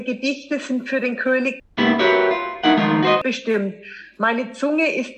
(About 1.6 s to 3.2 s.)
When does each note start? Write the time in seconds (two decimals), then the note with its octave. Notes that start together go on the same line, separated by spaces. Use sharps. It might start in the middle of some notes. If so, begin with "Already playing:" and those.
1.78 G#2 C#3 A#3 B3 E4 G4
1.99 F#4 G4 A#4 B4 C#5 E5
2.31 F4
2.63 G2 D#4 E4 A#4 F#5
2.77 D#3 F3 G#3 A3 F4 A#4
3.03 F#4 C5 D#5